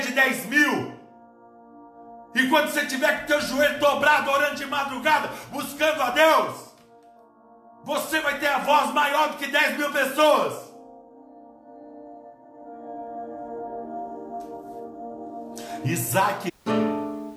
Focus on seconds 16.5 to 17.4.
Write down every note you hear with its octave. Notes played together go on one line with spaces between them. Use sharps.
A3 D4 G#4 A4 D5 D#5